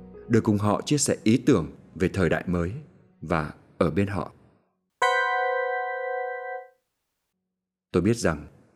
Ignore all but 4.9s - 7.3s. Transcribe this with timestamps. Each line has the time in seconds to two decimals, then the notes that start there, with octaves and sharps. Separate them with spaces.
5.02 B4 C5 F#5 G6 B6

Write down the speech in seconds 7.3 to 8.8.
Tôi biết rằng